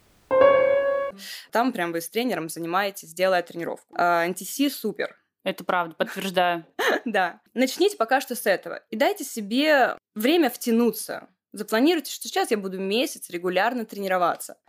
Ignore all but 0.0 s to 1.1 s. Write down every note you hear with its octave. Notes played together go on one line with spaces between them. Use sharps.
C5
C#5